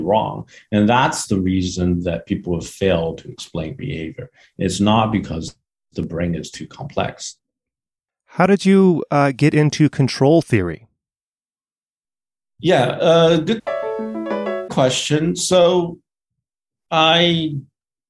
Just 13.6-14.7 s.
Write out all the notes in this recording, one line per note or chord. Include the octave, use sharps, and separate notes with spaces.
C#5 D5 E5
A4
A3
E4
C#5
G#3 B4 D5
F#4 C#5 E5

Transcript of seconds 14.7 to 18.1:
question. So I